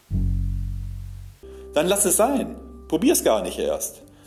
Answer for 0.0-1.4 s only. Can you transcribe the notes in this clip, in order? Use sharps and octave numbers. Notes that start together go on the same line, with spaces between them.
F#1 F#2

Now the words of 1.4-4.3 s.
dann lass es sein. Probier es gar nicht erst.